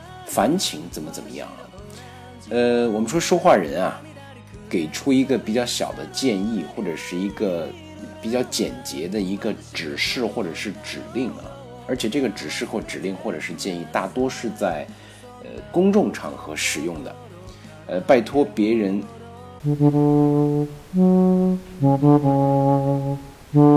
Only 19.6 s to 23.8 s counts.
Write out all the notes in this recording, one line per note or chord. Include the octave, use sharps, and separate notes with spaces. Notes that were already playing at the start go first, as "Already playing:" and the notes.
D3
D3
D3
F#3
C#3
D3
C#3
D3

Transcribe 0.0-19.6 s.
烦请怎么怎么样啊？呃，我们说说话人啊，给出一个比较小的建议，或者是一个。比较简洁的一个指示或者是指令啊，而且这个指示或指令或者是建议，大多是在呃公众场合使用的，呃，拜托别人，